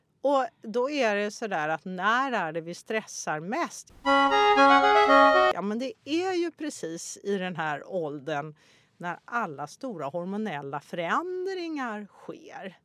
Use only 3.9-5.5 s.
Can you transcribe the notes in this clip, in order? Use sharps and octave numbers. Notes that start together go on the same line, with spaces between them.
C#4 B5
G#4 A#5
C#4 G#5
F#5
G#4 F#5
E5
C#4 D#5
F#4